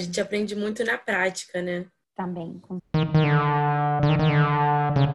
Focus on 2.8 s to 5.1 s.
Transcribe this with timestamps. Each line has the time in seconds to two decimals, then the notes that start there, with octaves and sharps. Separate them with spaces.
2.94 D#3
3.15 D#3
3.24 D3
4.03 D3
4.09 D#3
4.19 D#3
4.29 D3
4.96 C#3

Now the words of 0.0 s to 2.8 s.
a gente aprende muito na prática, né? Também, com